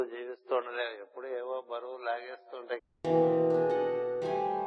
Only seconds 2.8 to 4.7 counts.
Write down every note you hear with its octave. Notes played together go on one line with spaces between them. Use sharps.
B2 E3 A#3 C4
D4 G#4
A4 D#5 F#5
G3 A3 C5 G#5